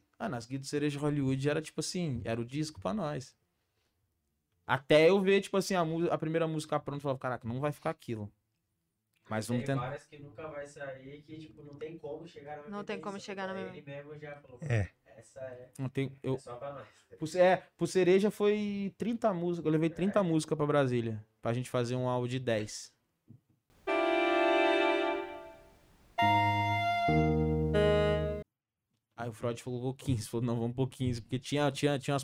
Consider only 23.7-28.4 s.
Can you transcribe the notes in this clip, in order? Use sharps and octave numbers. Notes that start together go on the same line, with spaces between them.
D4 E4 F4 G4
G#2 F5 A#5
D#2 D#3
G#3